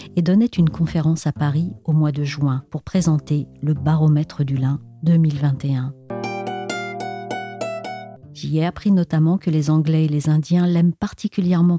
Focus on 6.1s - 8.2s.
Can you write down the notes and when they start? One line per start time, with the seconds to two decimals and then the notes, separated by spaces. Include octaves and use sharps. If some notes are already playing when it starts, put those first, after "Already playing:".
Already playing: A#2 G3
6.24 G5
6.47 F#5
6.69 F5
7.00 F#5
7.31 F#5
7.61 E5
7.84 F#5